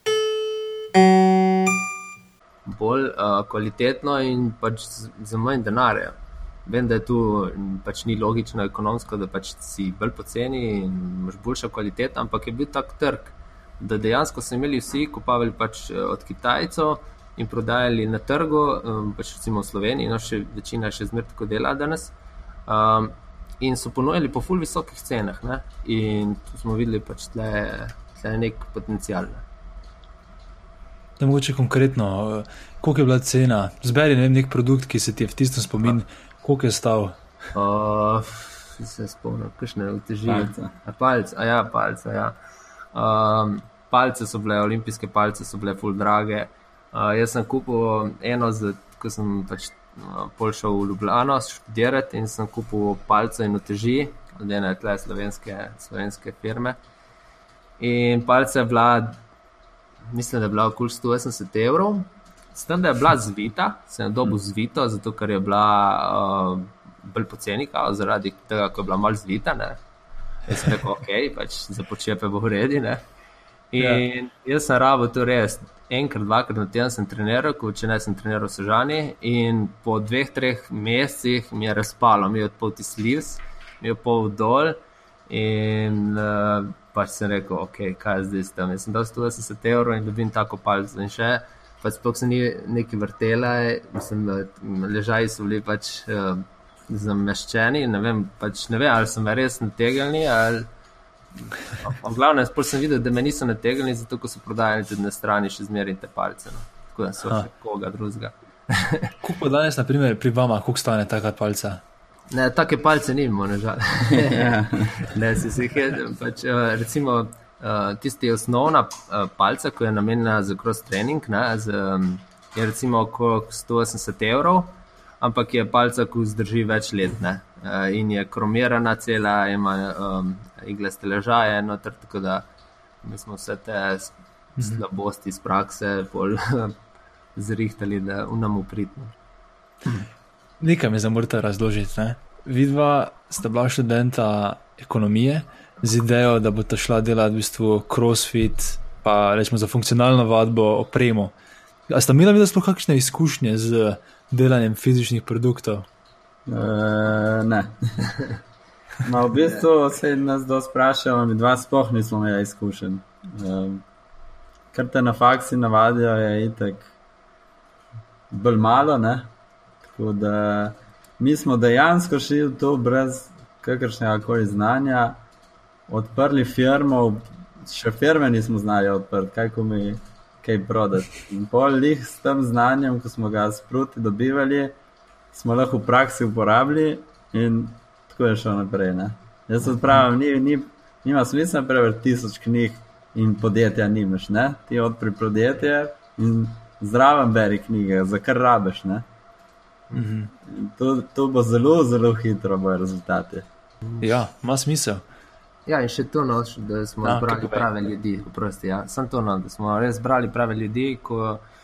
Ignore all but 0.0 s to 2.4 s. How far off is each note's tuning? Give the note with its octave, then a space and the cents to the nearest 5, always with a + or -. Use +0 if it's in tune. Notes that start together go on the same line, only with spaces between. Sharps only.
A4 -25
F#3 +30
D6 +25